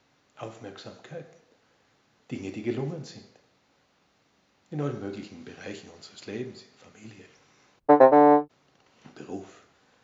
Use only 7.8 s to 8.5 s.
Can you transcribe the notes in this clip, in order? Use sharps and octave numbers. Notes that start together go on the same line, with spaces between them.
D3
C3
D3